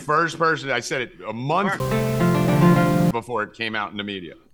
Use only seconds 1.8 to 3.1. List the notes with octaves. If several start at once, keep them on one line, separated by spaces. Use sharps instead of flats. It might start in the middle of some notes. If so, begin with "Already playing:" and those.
Already playing: C3 G3 C4 G4 C5
A3 A4
F3 F4
D4
D3 G3 D4
F3 F4
F3 F4